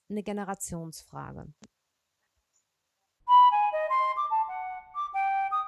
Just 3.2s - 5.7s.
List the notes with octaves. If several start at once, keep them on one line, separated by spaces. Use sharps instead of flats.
B5
G#5
D#5
C6
D6
A5
F#5
D6
G5
D#6